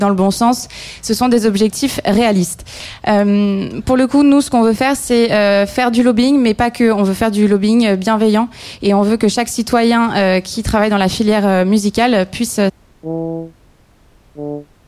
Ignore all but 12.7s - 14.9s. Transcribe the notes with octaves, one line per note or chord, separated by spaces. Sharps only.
E3
D3